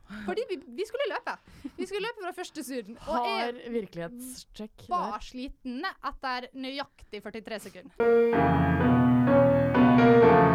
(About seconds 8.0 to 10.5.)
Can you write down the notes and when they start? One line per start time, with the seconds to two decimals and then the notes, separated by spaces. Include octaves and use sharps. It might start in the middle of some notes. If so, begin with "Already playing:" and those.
Already playing: A#3 A#4
8.33 F2 C#3 E3
8.80 C#2 B2 B3 B4
9.27 E2 B2 C#4 C#5
9.74 C#2 B2 B3 B4
9.98 A#3 A#4
10.22 E2 C#3 F3 A3 A4